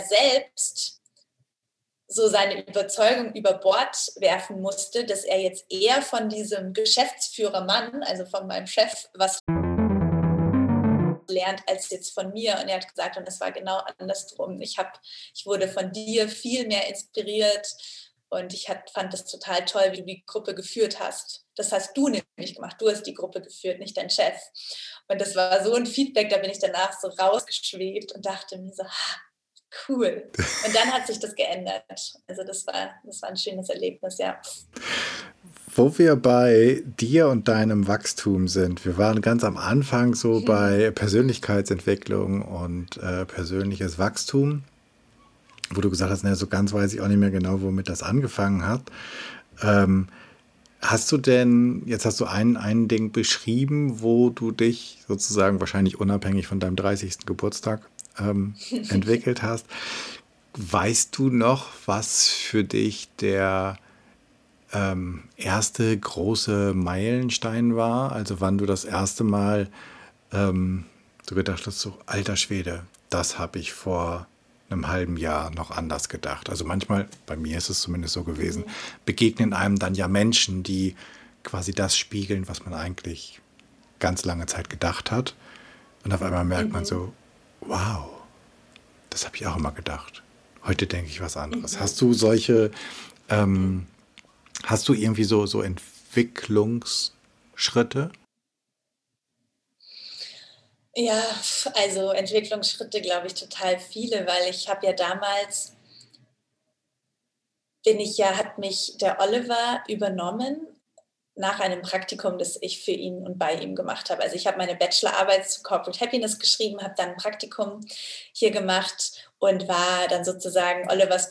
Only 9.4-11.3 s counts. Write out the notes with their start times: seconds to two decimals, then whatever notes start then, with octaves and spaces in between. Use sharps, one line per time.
9.48 E3
9.56 F2
9.63 F3
9.77 F2 A3
9.89 G3
10.01 F2 E3
10.12 E3
10.23 G2 E3
10.38 E3
10.46 G2
10.53 C4
10.68 D3 A#3
10.84 A3
10.91 D3
10.99 F3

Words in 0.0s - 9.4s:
selbst so seine Überzeugung über Bord werfen musste, dass er jetzt eher von diesem Geschäftsführermann, also von meinem Chef, was